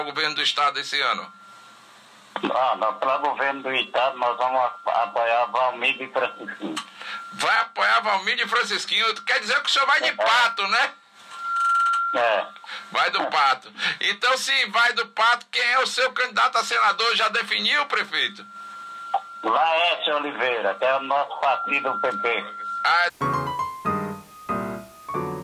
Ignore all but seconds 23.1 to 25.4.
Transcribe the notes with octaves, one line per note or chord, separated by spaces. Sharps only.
E1 E2 C#3 C#6
C6
B5
C6
G2 D#3 G#3 D#6
C2 A#2 G3 D#6
C#6
F2 D3 F#3 B3 D6